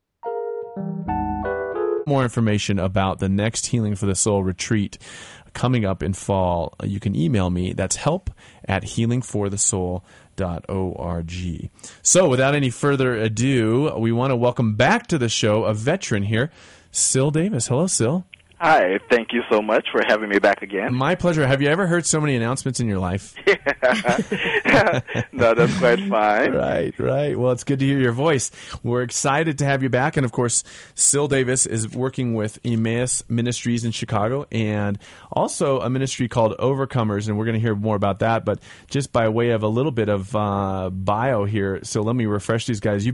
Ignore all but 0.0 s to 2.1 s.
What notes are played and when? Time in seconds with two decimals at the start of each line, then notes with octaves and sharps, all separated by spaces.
0.23 G#4 A#4 F5 A#5
0.77 E3 G3
1.06 A1 E2 G#3 D#4 F#5 A5
1.43 G4 B4 D5 E5 C#6
1.74 F4 G#4 A4 B4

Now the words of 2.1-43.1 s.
more information about the next Healing for the Soul retreat coming up in fall, uh, you can email me. That's help at healingforthesoul.org. So without any further ado, we want to welcome back to the show a veteran here, Sil Davis. Hello, Sil. Hi, thank you so much for having me back again. My pleasure. Have you ever heard so many announcements in your life? no, that's quite fine. Right, right. Well, it's good to hear your voice. We're excited to have you back. And of course, Sil Davis is working with Emmaus Ministries in Chicago and also a ministry called Overcomers. And we're going to hear more about that. But just by way of a little bit of uh, bio here, so let me refresh these guys. You've